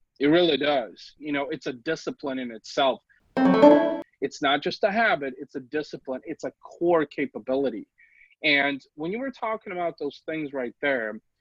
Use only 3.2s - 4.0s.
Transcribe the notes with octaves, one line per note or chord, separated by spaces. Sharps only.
C4
F#3
A3
D4
E4